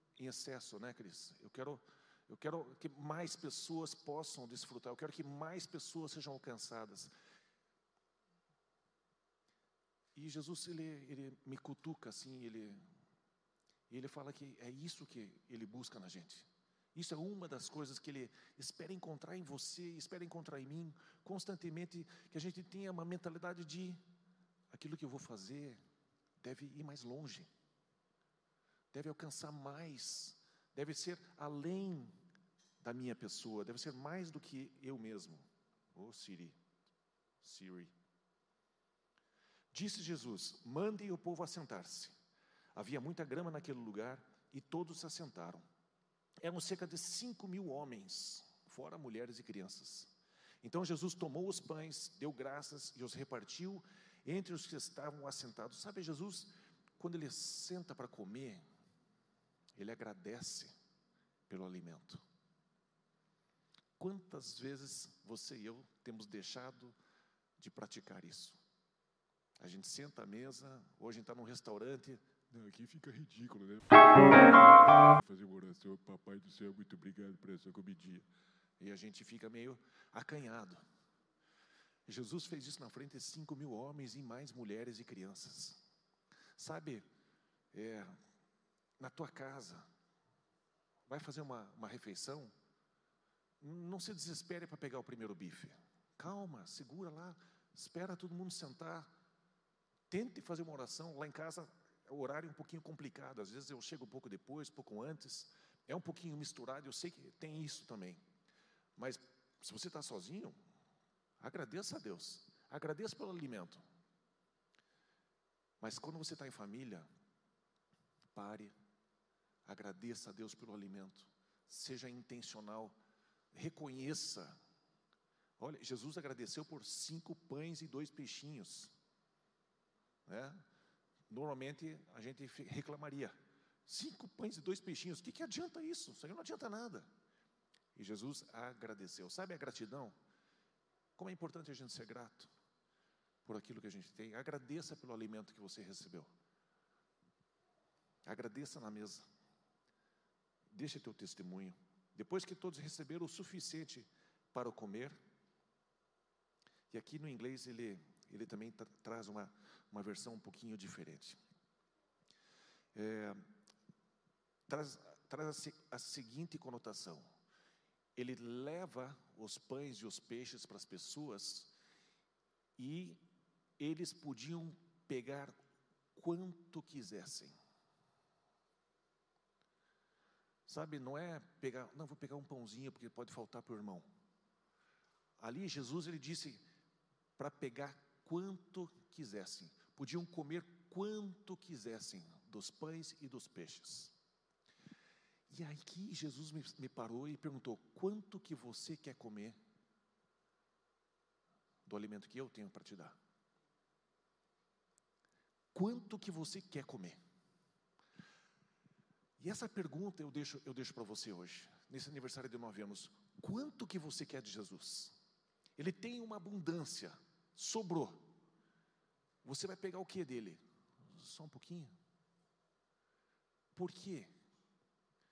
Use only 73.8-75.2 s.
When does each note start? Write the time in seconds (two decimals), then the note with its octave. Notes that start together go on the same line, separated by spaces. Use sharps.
73.92 D#4 G4 G#4 E5 C#6
74.15 C#3 G3
74.31 A#3 C4 C#4 D#4 A#4
74.53 F5 C6 C#6 E6 F6
74.88 D3 E5 G5 C6 D6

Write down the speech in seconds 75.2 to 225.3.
Fazer uma oração, papai do céu, muito obrigado por essa comidinha. E a gente fica meio acanhado. Jesus fez isso na frente de cinco mil homens e mais mulheres e crianças. Sabe, é, na tua casa, vai fazer uma, uma refeição, não se desespere para pegar o primeiro bife. Calma, segura lá, espera todo mundo sentar. Tente fazer uma oração. Lá em casa o horário é um pouquinho complicado, às vezes eu chego um pouco depois, um pouco antes, é um pouquinho misturado, eu sei que tem isso também. Mas se você está sozinho, agradeça a Deus, agradeça pelo alimento. Mas quando você está em família, pare, agradeça a Deus pelo alimento, seja intencional, reconheça. Olha, Jesus agradeceu por cinco pães e dois peixinhos. Né? normalmente a gente reclamaria: cinco pães e dois peixinhos, o que, que adianta isso? Isso aí não adianta nada. E Jesus agradeceu. Sabe a gratidão? Como é importante a gente ser grato por aquilo que a gente tem. Agradeça pelo alimento que você recebeu. Agradeça na mesa. Deixa teu testemunho. Depois que todos receberam o suficiente para comer. E aqui no inglês ele ele também tra traz uma, uma versão um pouquinho diferente. É, traz traz a, a seguinte conotação: ele leva os pães e os peixes para as pessoas e eles podiam pegar quanto quisessem. Sabe, não é pegar, não vou pegar um pãozinho porque pode faltar para o irmão. Ali Jesus ele disse para pegar quanto quisessem, podiam comer quanto quisessem dos pães e dos peixes. E aí que Jesus me, me parou e perguntou: quanto que você quer comer do alimento que eu tenho para te dar? Quanto que você quer comer? E essa pergunta eu deixo, eu deixo para você hoje, nesse aniversário de nove anos. Quanto que você quer de Jesus? Ele tem uma abundância sobrou. Você vai pegar o que dele? Só um pouquinho. Por quê?